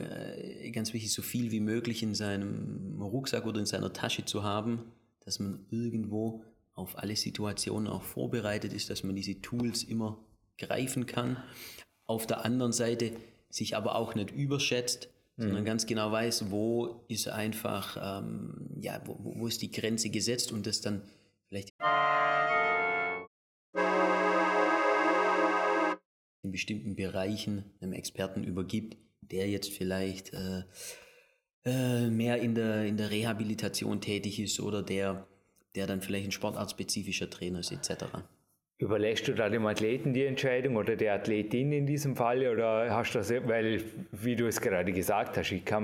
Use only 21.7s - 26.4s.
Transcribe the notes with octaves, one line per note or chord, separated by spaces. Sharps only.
D3 D#5 F5 C6
A#1 F#2 A4 C#6
F#3 D#4 E4 G#4 C5 C#5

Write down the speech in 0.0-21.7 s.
äh, ganz wichtig, so viel wie möglich in seinem Rucksack oder in seiner Tasche zu haben, dass man irgendwo auf alle Situationen auch vorbereitet ist, dass man diese Tools immer greifen kann. Auf der anderen Seite sich aber auch nicht überschätzt, mhm. sondern ganz genau weiß, wo ist einfach, ähm, ja, wo, wo ist die Grenze gesetzt und das dann vielleicht